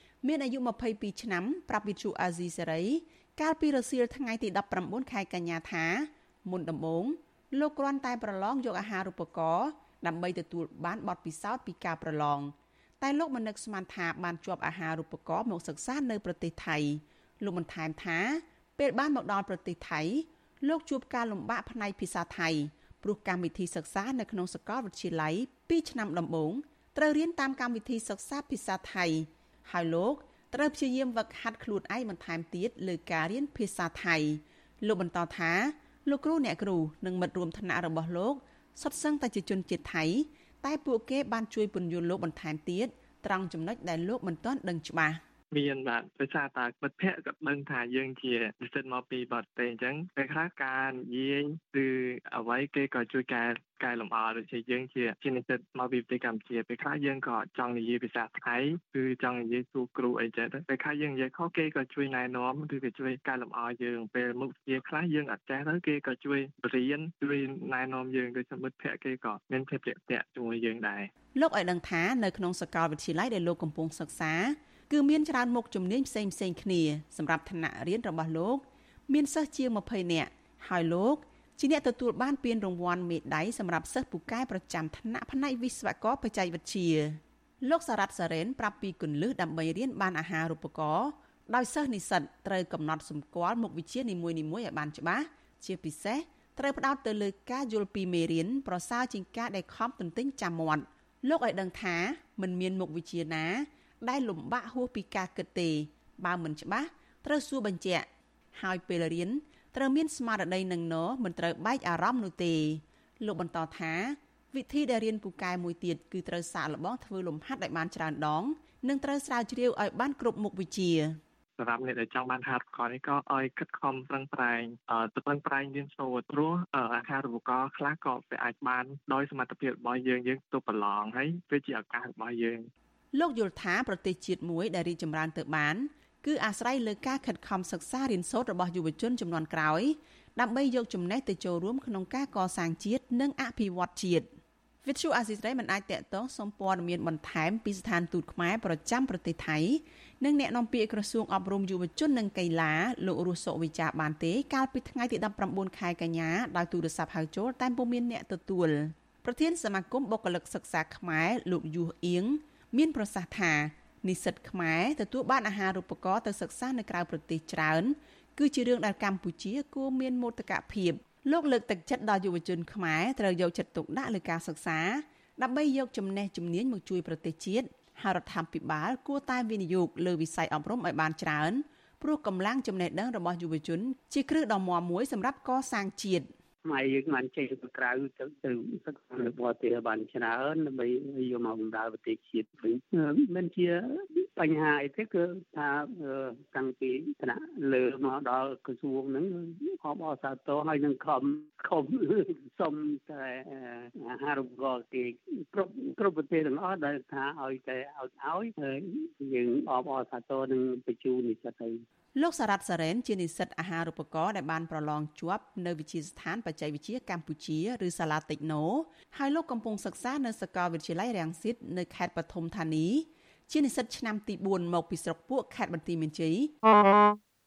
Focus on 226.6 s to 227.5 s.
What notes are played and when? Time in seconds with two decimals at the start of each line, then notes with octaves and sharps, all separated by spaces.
226.64 A3
226.73 G#3
226.83 G3
226.92 G#3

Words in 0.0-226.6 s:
មានអាយុ 22ឆ្នាំប្រាប់វិទ្យុអាស៊ីសេរី កាលពីរសៀលថ្ងៃទី 19ខែកញ្ញាថា មុនដំបូងលោកគ្រាន់តែប្រឡងយកអាហារូបករណ៍ដើម្បីទទួលបានបទពិសោធន៍ពីការប្រឡងតែលោកមិននឹកស្មានថាបានជាប់អាហារូបករណ៍មកសិក្សានៅប្រទេសថៃលោកបន្ថែមថាពេលបានមកដល់ប្រទេសថៃលោកជួបការលំបាកផ្នែកភាសាថៃ ព្រោះកម្មវិធីសិក្សានៅក្នុងសាកលវិទ្យាល័យ2ឆ្នាំដំបូង ត្រូវរៀនតាមកម្មវិធីសិក្សាភាសាថៃហើយលោកត្រូវព្យាយាមវឹកហាត់ខ្លួនឯងបន្ថែមទៀតលើការរៀនភាសាថៃលោកបន្តថាលោកគ្រូអ្នកគ្រូនិងមិត្តរួមថ្នាក់របស់លោកសុទ្ធសឹងតែជាជនជាតិថៃតែពួកគេបានជួយពន្យល់លោកបន្ថែមទៀតត្រង់ចំណុចដែលលោកមិនទាន់ដឹងច្បាស់មានបាទដោយសារតែមិត្តភ័ក្តិក៏ដឹងថាយើងជានិស្សិតមកពីបរទេសអញ្ចឹងពេលខ្លះការនិយាយឬអ្វីគេក៏ជួយកែកែលម្អដូចជាយើងជាជានិស្សិតមកពីប្រទេសកម្ពុជាពេលខ្លះយើងក៏ចង់និយាយភាសាថៃគឺចង់និយាយសួរគ្រូអីចឹងទៅពេលខ្លះយើងនិយាយខុសគេក៏ជួយណែនាំឬក៏ជួយកែលម្អយើងពេលមុខជាខ្លះយើងអត់ចេះទៅគេក៏ជួយបរៀនជួយណែនាំយើងដោយសម្បត្តិភ័ក្រគេក៏មានភាពតាក់ទងជាមួយយើងដែរលោកឲ្យដឹងថានៅក្នុងសាកលវិទ្យាល័យដែលលោកកំពុងសិក្សាគឺមានច្រើនមុខជំនាញផ្សេងផ្សេងគ្នាសម្រាប់ឋានៈរៀនរបស់លោក មានសិស្សជាង20នាក់ ហើយលោកជាអ្នកទទួលបានពានរង្វាន់មេដាយសម្រាប់សិស្សពូកែប្រចាំថ្នាក់ផ្នែកវិស្វករបច្ចេកវិទ្យាលោកសារ៉ាត់សារ៉េនប្រាប់ពីគន្លឹះដើម្បីរៀនបានអាហារូបករណ៍ដោយសិស្សនិស្សិតត្រូវកំណត់សម្គាល់មុខវិជ្ជានីមួយៗឲ្យបានច្បាស់ជាពិសេសត្រូវផ្ដោតទៅលើការយល់ពីមេរៀនប្រសើរជាងការដែលខំទន្ទិញចាំមាត់លោកឲ្យដឹងថាមិនមានមុខវិជ្ជាណាដែលលំបាកហួសពីការគិតទេបើមិនច្បាស់ត្រូវសួរបញ្ជាក់ហើយពេលរៀនត្រូវមានស្មារតីនឹងណមិនត្រូវបែកអារម្មណ៍នោះទេលោកបន្តថាវិធីដែលរៀនពូកែមួយទៀតគឺត្រូវសាកល្បងធ្វើលំហាត់ឲ្យបានច្រើនដងនិងត្រូវស្រាវជ្រាវឲ្យបានគ្រប់មុខវិជ្ជាសម្រាប់អ្នកដែលចង់បានហាត់កនេះក៏ឲ្យខិតខំប្រឹងប្រែងទៅប្រឹងប្រែងរៀនសូត្រព្រោះអាហារូបករណ៍ខ្លះក៏វាអាចបានដោយសមត្ថភាពរបស់យើងយើងទៅប្រឡងហើយវាជាឱកាសរបស់យើងលោកយល់ថាប្រទេសជាតិមួយដែលរីកចម្រើនទៅបានគឺអាស្រ័យលើការខិតខំសិក្សារៀនសូត្ររបស់យុវជនចំនួនក្រោយដើម្បីយកចំណេះទៅចូលរួមក្នុងការកសាងជាតិនិងអភិវឌ្ឍជាតិវិទ្យុអាស៊ីសេរីមិនអាចតកតងសំព័ត៌មានបន្ថែមពីស្ថានទូតខ្មែរប្រចាំប្រទេសថៃនិងអ្នកនាំពាក្យក្រសួងអប់រំយុវជននិងកីឡាលោករស់សុវិចាបានទេកាលពីថ្ងៃទី 19ខែកញ្ញាដោយទូរស័ព្ទហៅចូលតែពុំមានអ្នកទទួល ប្រធានសមាគមបុគ្គលិកសិក្សាខ្មែរលោកយុះអៀងមានប្រសាសន៍ថានិស្សិតខ្មែរទទួលបានអាហារូបករណ៍ទៅសិក្សានៅក្រៅប្រទេសច្រើនគឺជារឿងដែលកម្ពុជាគួរមានមោទកភាពលោកលើកទឹកចិត្តដល់យុវជនខ្មែរត្រូវយកចិត្តទុកដាក់លើការសិក្សាដើម្បីយកចំណេះជំនាញមកជួយប្រទេសជាតិហើយរដ្ឋាភិបាលគួរតែវិនិយោគលើវិស័យអប់រំឲ្យបានច្រើនព្រោះកម្លាំងចំណេះដឹងរបស់យុវជនជាគ្រឹះដ៏មាំមួយសម្រាប់កសាងជាតិខ្មែរយើងបានចេញទៅក្រៅទៅទៅសិក្សានៅបរទេសបានច្រើនដើម្បីយកមកបម្រើប្រទេសជាតិវិញមិនជាបញ្ហាអីទេគឺថាតាំងពីថ្នាក់លើមកដល់ក្រសួងហ្នឹងអបអរសាទរហើយនឹងខំខំសុំតែអាហារូបករណ៍គេគ្រប់គ្រប់ប្រទេសទាំងអស់ដែលថាឲ្យតែឲ្យឲ្យយើងអបអរសាទរនឹងបញ្ជូននិស្សិតទៅលោកសារ៉ាត់សារ៉ែនជានិស្សិតអាហារូបករណ៍ដែលបានប្រឡងជាប់នៅវិទ្យាស្ថានបច្ចេកវិទ្យាកម្ពុជាឬសាលាតិចណូហើយលោកកំពុងសិក្សានៅសាកលវិទ្យាល័យរាំងស៊ីតនៅខេត្តបឋមធានី ជានិស្សិតឆ្នាំទី4មកពីស្រុកពួកខេត្តបន្ទាយមានជ័យ